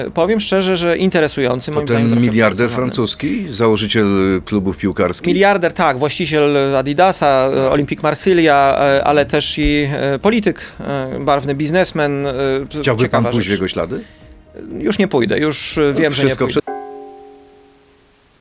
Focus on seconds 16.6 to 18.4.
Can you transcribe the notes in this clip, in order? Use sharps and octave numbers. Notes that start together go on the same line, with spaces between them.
C#4 F#4 G#4 D5 F#5 G5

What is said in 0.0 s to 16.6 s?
Powiem szczerze, że interesujący, To moim zdaniem ten miliarder francuski, założyciel e, klubów piłkarskich? Miliarder, tak, właściciel Adidasa, e, Olympique Marsylia, e, ale też i e, polityk, e, barwny biznesmen. e, Chciałby pan ciekawa pójść w rzecz. jego ślady? Już nie pójdę, już e, wiem, że nie Wszystko pójdę.